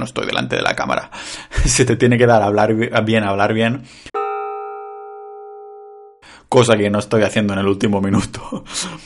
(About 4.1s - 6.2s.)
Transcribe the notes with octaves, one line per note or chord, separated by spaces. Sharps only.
G#4 A#4 G5 D#6 E6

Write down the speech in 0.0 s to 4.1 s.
no estoy delante de la cámara. se te tiene que dar hablar bien, hablar bien,